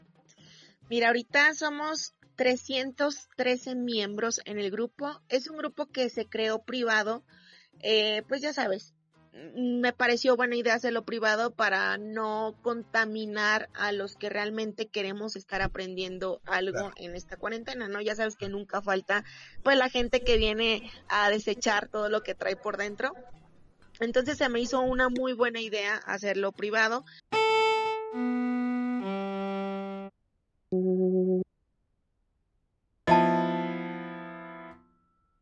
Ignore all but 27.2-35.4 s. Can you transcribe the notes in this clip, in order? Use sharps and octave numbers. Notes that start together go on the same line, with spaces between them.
A4
B3
G3
F#3
F3 B3 E4 D#5 A5